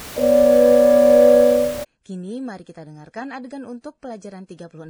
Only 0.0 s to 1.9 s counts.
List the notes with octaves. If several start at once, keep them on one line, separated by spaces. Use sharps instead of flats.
B3 B4 C#5 D5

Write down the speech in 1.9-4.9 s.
Kini mari kita dengarkan adegan untuk pelajaran 36